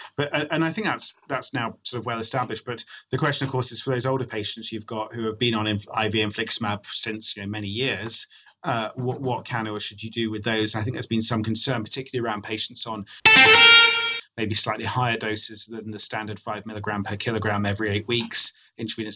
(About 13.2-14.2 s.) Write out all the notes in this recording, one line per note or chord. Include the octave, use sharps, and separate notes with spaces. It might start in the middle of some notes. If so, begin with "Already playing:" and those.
A4
C4
A4
A#4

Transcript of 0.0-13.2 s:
But uh, and I think that's that's now sort of well established. But the question, of course, is for those older patients you've got who have been on IV infliximab since you know many years. Uh, what, what can or should you do with those? I think there's been some concern, particularly around patients on